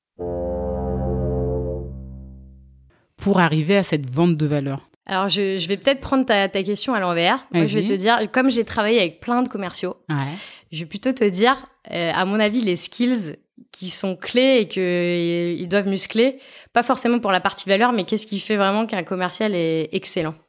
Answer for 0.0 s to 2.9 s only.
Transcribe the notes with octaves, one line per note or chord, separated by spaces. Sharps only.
C2 F2